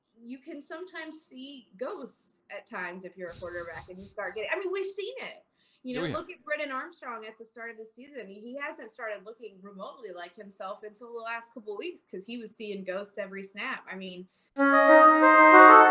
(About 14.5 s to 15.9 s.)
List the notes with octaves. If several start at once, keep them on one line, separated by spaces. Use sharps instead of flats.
C#4
D#5
D#4
D#4
C5
D#4
F#4
A4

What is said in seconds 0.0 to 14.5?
you can sometimes see ghosts at times if you're a quarterback and you start getting. I mean, we've seen it. You know, yeah. look at Brennan Armstrong at the start of the season. He hasn't started looking remotely like himself until the last couple of weeks because he was seeing ghosts every snap. I mean,